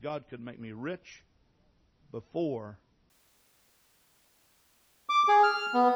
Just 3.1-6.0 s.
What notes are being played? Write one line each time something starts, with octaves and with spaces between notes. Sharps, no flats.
D6
G#4
F6
B3